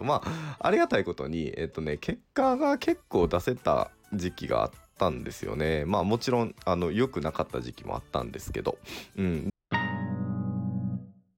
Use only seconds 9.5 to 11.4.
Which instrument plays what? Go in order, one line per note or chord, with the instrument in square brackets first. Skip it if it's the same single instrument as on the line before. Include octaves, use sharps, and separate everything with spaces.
[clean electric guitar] B1 G2 G#3 A#5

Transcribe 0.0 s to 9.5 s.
まあありがたいことにえっとね結果が結構出せた時期があってたんですよね。まあもちろんあの良くなかった時期もあったんですけど。うん。